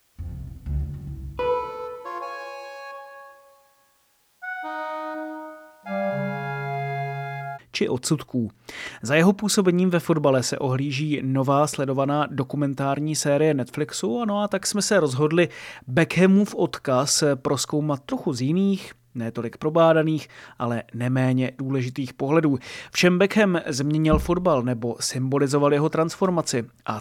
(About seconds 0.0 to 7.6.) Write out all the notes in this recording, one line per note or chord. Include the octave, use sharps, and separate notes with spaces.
F2
C3
E2
D2
D2
F#2
C2
A4 B4
F4 C#5
C#5 G#5
F#5
D#4
G3 F5 G#5
C#3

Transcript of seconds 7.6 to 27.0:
či odsudků. Za jeho působením ve fotbale se ohlíží nová sledovaná dokumentární série Netflixu, no a tak jsme se rozhodli Beckhamův odkaz proskoumat trochu z jiných, ne tolik probádaných, ale neméně důležitých pohledů. V čem Beckham změnil fotbal nebo symbolizoval jeho transformaci a